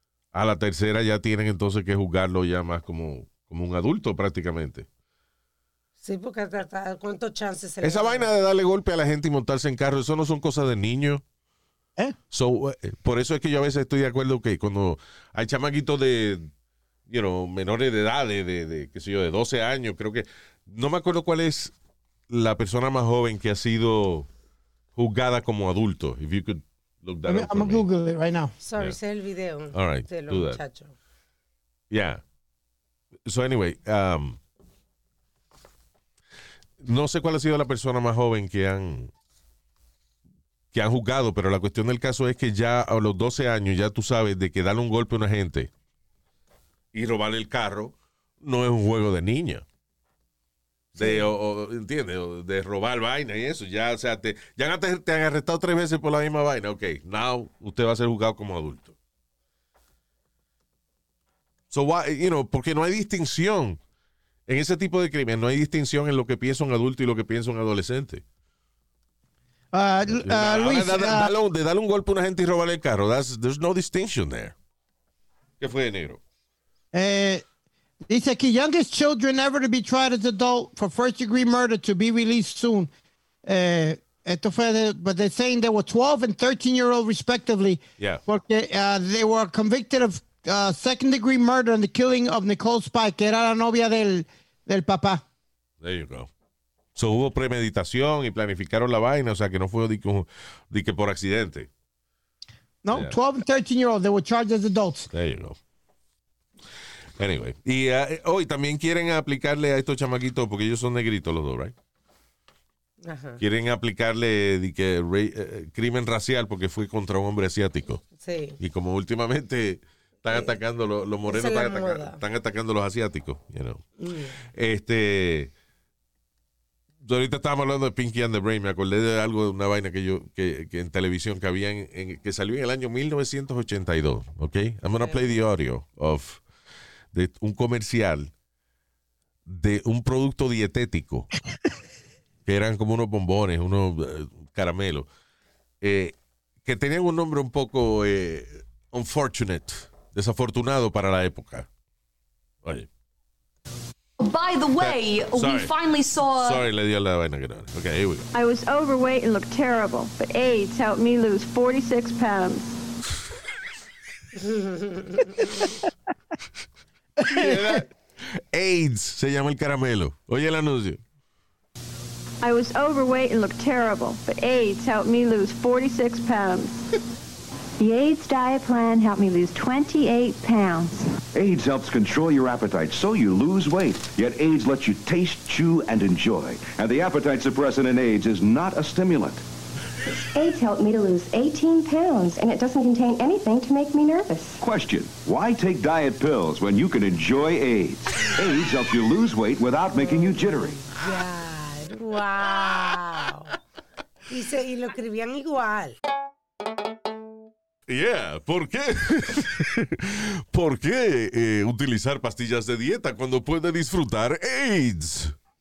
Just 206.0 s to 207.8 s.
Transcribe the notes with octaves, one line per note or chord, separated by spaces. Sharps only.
D4
C#4
G#3
A3
G#3
A3
A3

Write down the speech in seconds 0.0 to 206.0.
a la tercera ya tienen entonces que juzgarlo ya más como, como un adulto prácticamente. Sí, porque hasta- hasta ¿cuántos chances se Esa vaina de darle golpe a la gente y montarse en carro, eso no son cosas de niños. ¿Eh? So, eh, por eso es que yo a veces estoy de acuerdo que cuando hay chamaquitos de, you know, menores de edad, de, de, de, qué sé yo, de 12 años, creo que, no me acuerdo cuál es la persona más joven que ha sido juzgada como adulto. If you could look that I'm, up for gonna. Google it right now. Sorry, Yeah. sé el video All right, de los muchachos. Yeah. So anyway, um, no sé cuál ha sido la persona más joven que han que han juzgado, pero la cuestión del caso es que ya a los 12 años ya tú sabes de que darle un golpe a una gente y robarle el carro no es un juego de niña. De, o, o, ¿entiendes? O de robar vaina y eso. Ya, o sea, te, ya antes te han arrestado tres veces por la misma vaina. Ok, now usted va a ser juzgado como adulto. So why, you know, porque no hay distinción. En ese tipo de crimen no hay distinción en lo que piensa un adulto y lo que piensa un adolescente. Uh, uh, Luis, da- da- uh, de darle un golpe a una gente y robarle el carro. That's- there's no distinction there. ¿Qué fue, negro? eh, dice aquí, youngest children ever to be tried as adult for first degree murder to be released soon. Eh, esto fue de, but they're saying they were 12 and 13 year old respectively. Yeah. Porque they were convicted of uh, second degree murder and the killing of Nicole Spike, que era la novia del, del papá. There you go. So hubo premeditación y planificaron la vaina, o sea que no fue de que, de que por accidente. No, Yeah. 12 and 13 year old, they were charged as adults. There you go. Anyway, y uh, hoy también quieren aplicarle a estos chamaquitos, porque ellos son negritos los dos, right? Ajá. Quieren aplicarle de que ra- eh, crimen racial porque fue contra un hombre asiático. Sí. Y como últimamente están atacando los, los morenos, están, ataca- atacando los asiáticos, you know. Este. Ahorita estábamos hablando de Pinky and the Brain. Me acordé de algo, de una vaina que yo, que, que en televisión que había, en, en- que salió en el año 1982. ¿Ok? I'm gonna play the audio of de un comercial de un producto dietético que eran como unos bombones, unos eh, caramelos, eh, que tenían un nombre un poco eh, unfortunate, desafortunado para la época. Oye, By the way, we Sorry. finally saw. sorry, le dio la vaina que no. era. Ok, here we go. I was overweight and looked terrible, but AIDS helped me lose 46 pounds. AIDS se llama el caramelo. Oye el anuncio. I was overweight and looked terrible, but AIDS helped me lose 46 pounds. The AIDS diet plan helped me lose 28 pounds. AIDS helps control your appetite so you lose weight. Yet AIDS lets you taste, chew, and enjoy. And the appetite suppressant in AIDS is not a stimulant. AIDS helped me to lose 18 pounds, and it doesn't contain anything to make me nervous. Question, why take diet pills when you can enjoy AIDS? AIDS helps you lose weight without making you jittery. God, wow. Y, se, y lo escribían igual.